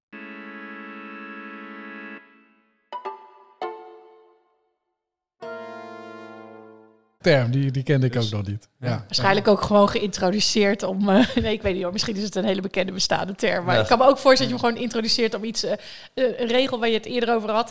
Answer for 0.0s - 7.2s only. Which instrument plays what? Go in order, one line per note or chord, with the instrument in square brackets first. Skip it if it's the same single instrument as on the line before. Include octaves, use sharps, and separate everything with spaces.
[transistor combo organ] G#3 A3 C#4 E4
[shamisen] B4 B5
G4 A5
F4 A4 F#5
[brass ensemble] A2 [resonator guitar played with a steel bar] A#3 [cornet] F4 [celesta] E5 F6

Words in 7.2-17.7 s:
term, die, die kende ik dus, ook nog niet. Ja. Waarschijnlijk ook gewoon geïntroduceerd om... eh, nee, ik weet niet hoor. Misschien is het een hele bekende bestaande term. Maar Ja. ik kan me ook voorstellen dat je hem gewoon introduceert om iets... eh, eh, een regel waar je het eerder over had.